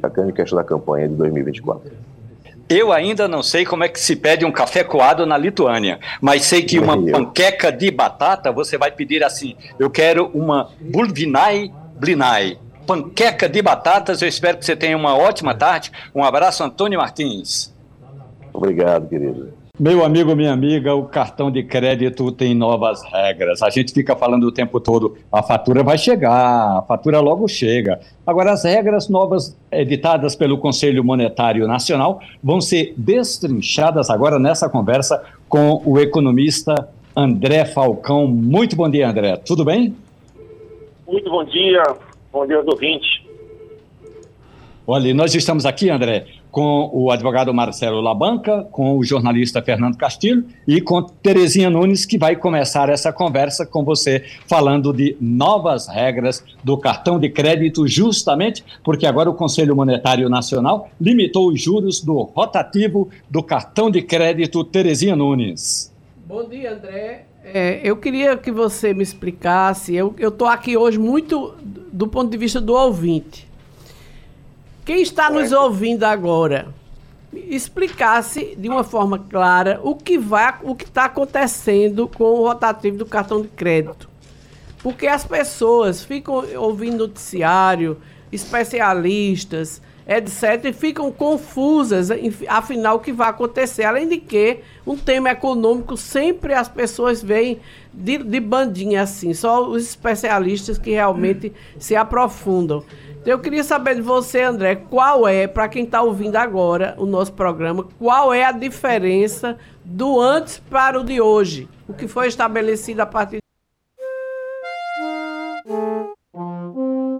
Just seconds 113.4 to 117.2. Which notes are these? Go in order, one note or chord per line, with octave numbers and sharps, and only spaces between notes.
C5
F5
D#4
A3 G#4
F3
C4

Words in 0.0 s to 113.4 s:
a grande questão da campanha de 2024. Eu ainda não sei como é que se pede um café coado na Lituânia, mas sei que uma panqueca de batata você vai pedir assim: eu quero uma bulvinai blinai. Panqueca de batatas, eu espero que você tenha uma ótima tarde. Um abraço, Antônio Martins. Obrigado, querido. Meu amigo, minha amiga, o cartão de crédito tem novas regras. A gente fica falando o tempo todo, a fatura vai chegar, a fatura logo chega. Agora, as regras novas editadas pelo Conselho Monetário Nacional vão ser destrinchadas agora nessa conversa com o economista André Falcão. Muito bom dia, André. Tudo bem? Muito bom dia. Bom dia aos ouvintes. Olha, nós estamos aqui, André, com o advogado Marcelo Labanca, com o jornalista Fernando Castilho e com Terezinha Nunes, que vai começar essa conversa com você, falando de novas regras do cartão de crédito, justamente porque agora o Conselho Monetário Nacional limitou os juros do rotativo do cartão de crédito Terezinha Nunes. Bom dia, André. É, eu queria que você me explicasse. Eu estou aqui hoje muito do ponto de vista do ouvinte. Quem está nos ouvindo agora, explicasse de uma forma clara o que vai, o que está acontecendo com o rotativo do cartão de crédito. Porque as pessoas ficam ouvindo noticiário, especialistas, etc., e ficam confusas, afinal, o que vai acontecer. Além de que, um tema econômico, sempre as pessoas veem de, de bandinha assim, só os especialistas que realmente se aprofundam. Então, eu queria saber de você, André, qual é, para quem está ouvindo agora o nosso programa, qual é a diferença do antes para o de hoje? O que foi estabelecido a partir